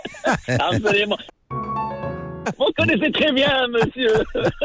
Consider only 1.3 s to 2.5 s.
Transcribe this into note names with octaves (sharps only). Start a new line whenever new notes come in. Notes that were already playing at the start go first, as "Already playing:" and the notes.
C#2 B2 A3 C#6
C#6
A5
C#5
E2 C#3 F#3 C#5